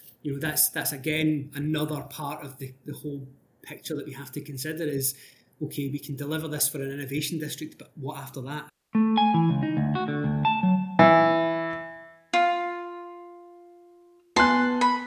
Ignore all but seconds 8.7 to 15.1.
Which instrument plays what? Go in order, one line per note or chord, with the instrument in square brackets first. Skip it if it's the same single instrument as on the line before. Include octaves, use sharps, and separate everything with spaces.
[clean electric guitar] A3
G#5
E3
C#2
D#4
D2
F#4
D3
D2
A5
F#3
[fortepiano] E3
[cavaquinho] F4
[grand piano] B3 G#5 F#6 [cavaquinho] A5 C6
[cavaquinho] B5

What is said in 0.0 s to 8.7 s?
you know, that's that's again another part of the, the whole picture that we have to consider is okay, we can deliver this for an innovation district, but what after that?